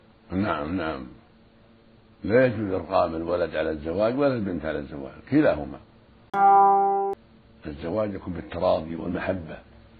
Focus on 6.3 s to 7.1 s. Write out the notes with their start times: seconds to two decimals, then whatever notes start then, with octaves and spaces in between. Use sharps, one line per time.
6.34 G3